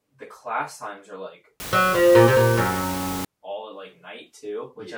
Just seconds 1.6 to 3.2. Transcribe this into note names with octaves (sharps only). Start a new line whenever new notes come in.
F#3
F3
A#2
C3
A#2
F#2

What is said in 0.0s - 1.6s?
the class times are like